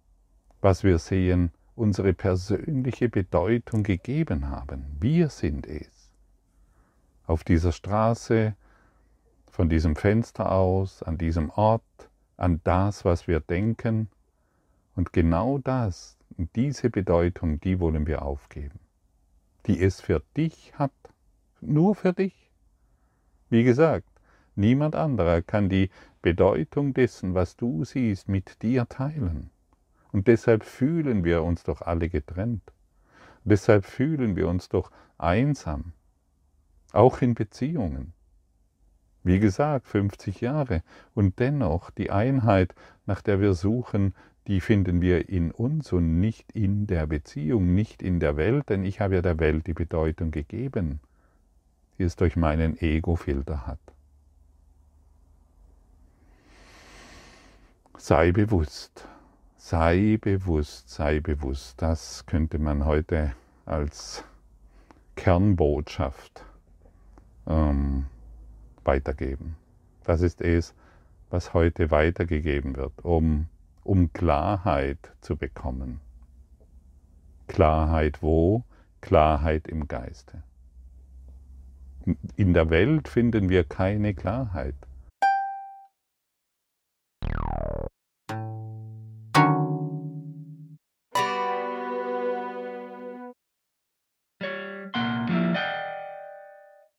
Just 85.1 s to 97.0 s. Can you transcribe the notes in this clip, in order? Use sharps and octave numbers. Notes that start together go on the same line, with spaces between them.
G5
D#1
A2
D3 D#3 F#3 C#4 F#4 C#5
G3 B3 F#4 D5 B5
G3 C#5
C2 A#2 A#3 F#5 C6
F3 G3 A3 A#3 E4
D5 D#5 F#5 G5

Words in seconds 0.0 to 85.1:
was wir sehen, unsere persönliche Bedeutung gegeben haben. Wir sind es. Auf dieser Straße, von diesem Fenster aus, an diesem Ort, an das, was wir denken. Und genau das, diese Bedeutung, die wollen wir aufgeben, die es für dich hat nur für dich. Wie gesagt, niemand anderer kann die Bedeutung dessen, was du siehst, mit dir teilen. Und deshalb fühlen wir uns doch alle getrennt. Deshalb fühlen wir uns doch einsam, auch in Beziehungen. Wie gesagt, 50 Jahre. Und dennoch die Einheit, nach der wir suchen, die finden wir in uns und nicht in der Beziehung, nicht in der Welt, denn ich habe ja der Welt die Bedeutung gegeben die es durch meinen Ego-Filter hat. Sei bewusst, sei bewusst, sei bewusst. Das könnte man heute als Kernbotschaft ähm, weitergeben. Das ist es, was heute weitergegeben wird, um, um Klarheit zu bekommen. Klarheit wo? Klarheit im Geiste. In der Welt finden wir keine Klarheit.